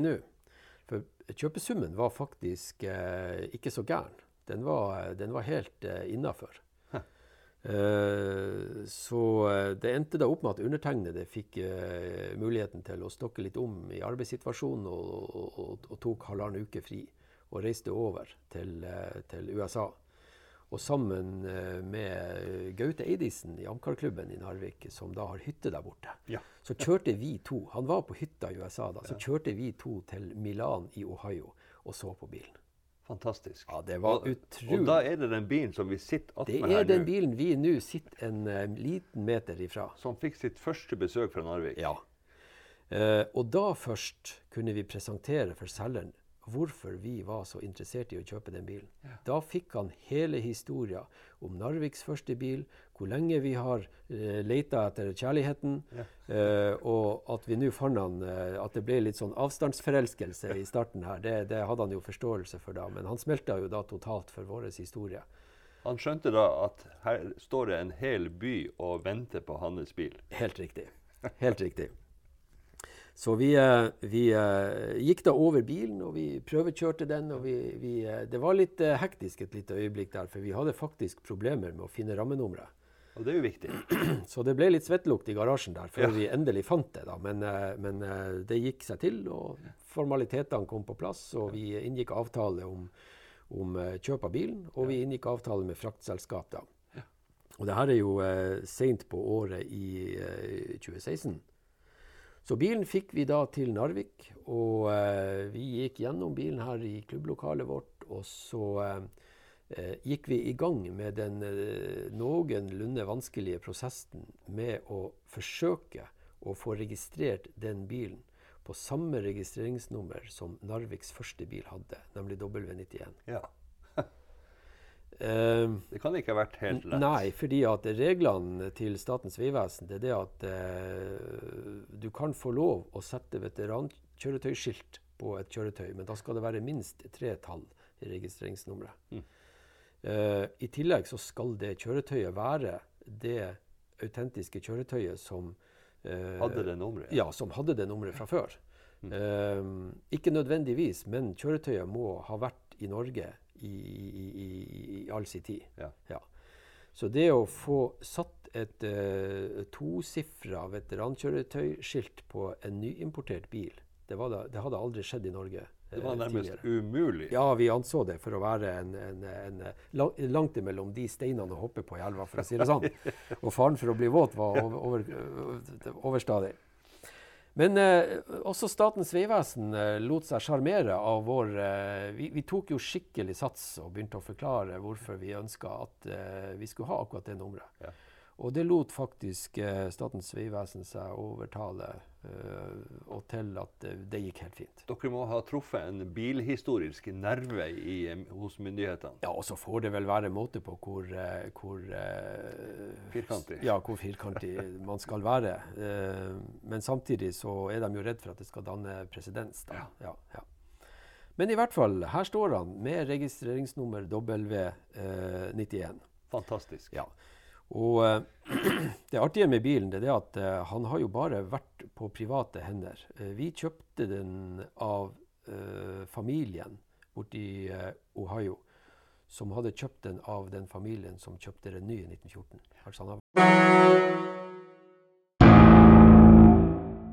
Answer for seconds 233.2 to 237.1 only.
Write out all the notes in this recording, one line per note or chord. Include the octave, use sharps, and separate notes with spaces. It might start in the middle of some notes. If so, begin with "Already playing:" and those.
E3 F#3
A1 E2 G#2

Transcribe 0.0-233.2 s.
vi nå. For kjøpesummen var faktisk ikke så gæren. Den var, den var helt eh, innafor. Eh, så eh, det endte da opp med at undertegnede fikk eh, muligheten til å stokke litt om i arbeidssituasjonen og, og, og tok halvannen uke fri og reiste over til, til USA. Og sammen med Gaute Eidisen i Amcar-klubben i Narvik, som da har hytte der borte, ja. så kjørte vi to Han var på hytta i USA da. Så kjørte vi to til Milan i Ohio og så på bilen. Fantastisk. Ja, det var utrolig. Og da er det den bilen som vi sitter attmed her nå? Det er den bilen vi nå sitter en uh, liten meter ifra. Som fikk sitt første besøk fra Narvik? Ja. Uh, og da først kunne vi presentere for selgeren hvorfor vi var så interessert i å kjøpe den bilen. Ja. Da fikk han hele historia om Narviks første bil, hvor lenge vi har uh, leita etter kjærligheten, ja. uh, og at vi nå fant han uh, At det ble litt sånn avstandsforelskelse i starten her, det, det, hadde han jo forståelse for da. Men han smelta jo da totalt for vår historie. Han skjønte da at her står det en hel by og venter på hans bil? Helt riktig. Helt riktig. Så vi, eh, vi, eh, gikk da over bilen, og vi prøvekjørte den. og vi, vi, eh, Det var litt hektisk et lite øyeblikk der, for vi hadde faktisk problemer med å finne rammenummeret. Og det er jo viktig. Så det ble litt svettlukt i garasjen der før ja. vi endelig fant det. da. Men, men, det gikk seg til, og formalitetene kom på plass. Og vi inngikk avtale om, om kjøp av bilen, og vi inngikk avtale med fraktselskap. da. Og det her er jo eh, seint på året i eh, 2016. Så bilen fikk vi da til Narvik, og eh, vi gikk gjennom bilen her i klubblokalet vårt. Og så eh, eh, gikk vi i gang med den eh, noenlunde vanskelige prosessen med å forsøke å få registrert den bilen på samme registreringsnummer som Narviks første bil hadde, nemlig W91. Ja. Uh, det kan ikke ha vært helt lett? Nei, fordi at reglene til Statens vegvesen er det at uh, du kan få lov å sette veterankjøretøyskilt på et kjøretøy, men da skal det være minst tre tall i registreringsnummeret. Mm. Uh, I tillegg så skal det kjøretøyet være det autentiske kjøretøyet som Hadde det nummeret? Ja, som hadde det nummeret fra før. Mm. ikke nødvendigvis, men kjøretøyet må ha vært i Norge i, i, i all sin tid. Ja. Ja. Så det å få satt et uh, tosifra veterankjøretøyskilt på en nyimportert bil, det, da, det, hadde aldri skjedd i Norge. Det var nærmest tidligere. umulig? Ja, vi anså det for å være en, en, en, langt imellom de steinene å hoppe på i elva, for å si det sånn. Og faren for å bli våt var over, over, overstadig. Men eh, også Statens vegvesen eh, lot seg sjarmere av vår eh, vi, vi, tok jo skikkelig sats og begynte å forklare hvorfor vi ønska at eh, vi skulle ha akkurat det nummeret. Ja. Og det lot faktisk eh, Statens vegvesen seg overtale og til at det, gikk helt fint. Dere må ha truffet en bilhistorisk nerve i, hos myndighetene? Ja, og så får det vel være måte på hvor, eh, hvor Firkantig? Ja, hvor firkantig man skal være. men samtidig så er de jo redd for at det skal danne presedens. Ja. Ja, ja. Men i hvert fall, her står han med registreringsnummer W91. Fantastisk. Ja. Og uh, det artige med bilen det er at uh, han har jo bare vært på private hender. Uh, vi kjøpte den av familien borti Ohio, som hadde kjøpt den av den familien som kjøpte den nye i 1914. Altså Han har